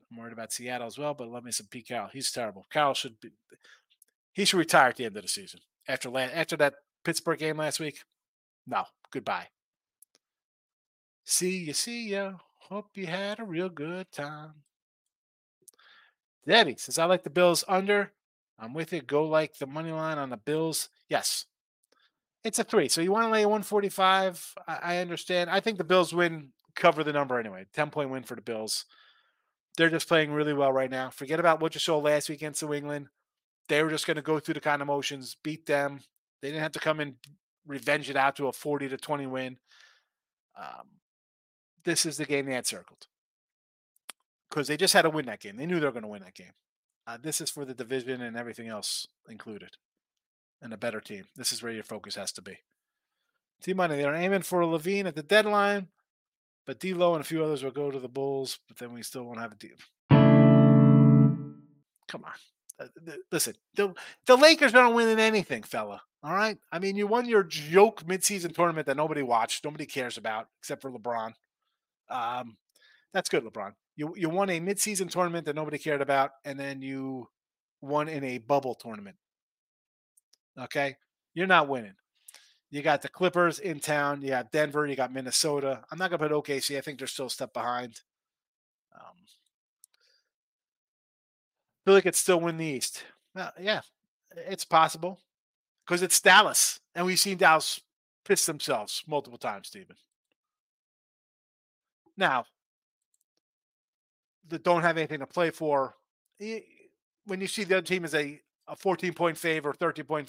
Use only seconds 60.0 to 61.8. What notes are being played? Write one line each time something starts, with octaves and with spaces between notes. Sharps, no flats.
C#3 E3 A3 D4 E4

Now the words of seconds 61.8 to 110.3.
Come on, uh, listen. The the Lakers aren't winning anything, fella. All right. I mean, you won your joke midseason tournament that nobody watched, nobody cares about except for LeBron. Um, that's good, LeBron. You you won a midseason tournament that nobody cared about, and then you won in a bubble tournament. Okay, you're not winning. You got the Clippers in town. You got Denver. You got Minnesota. I'm not gonna put OKC. I think they're still a step behind. Um, feel like it's still win the East. Well, yeah, it's possible because it's Dallas, and we've seen Dallas piss themselves multiple times, Stephen. Now, that don't have anything to play for, when you see the other team as a, a 14 point fave or 13 point